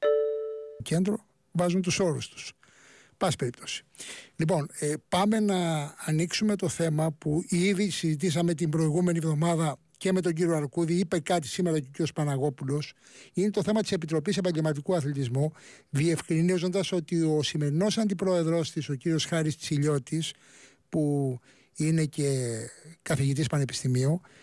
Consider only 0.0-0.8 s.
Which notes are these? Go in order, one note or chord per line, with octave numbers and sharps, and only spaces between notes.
A4 D5